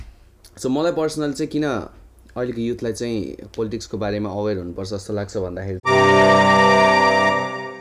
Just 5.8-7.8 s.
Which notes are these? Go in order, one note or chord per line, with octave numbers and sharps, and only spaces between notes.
G2 C3 A#5 D6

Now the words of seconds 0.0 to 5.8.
सो मलाई पर्सनल चाहिँ किन अहिलेको युथलाई चाहिँ पोलिटिक्सको बारेमा अवेर हुनुपर्छ जस्तो लाग्छ भन्दाखेरि